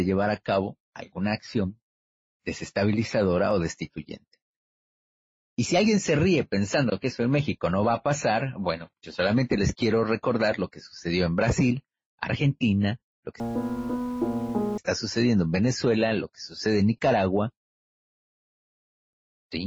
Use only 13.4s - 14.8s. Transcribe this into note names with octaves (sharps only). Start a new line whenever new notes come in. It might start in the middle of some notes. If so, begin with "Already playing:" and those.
Already playing: A#2
B3
B3
A#2
G#3